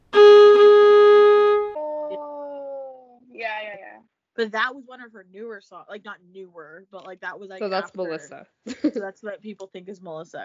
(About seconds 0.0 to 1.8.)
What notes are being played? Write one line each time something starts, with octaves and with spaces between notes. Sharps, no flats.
G#4
G#4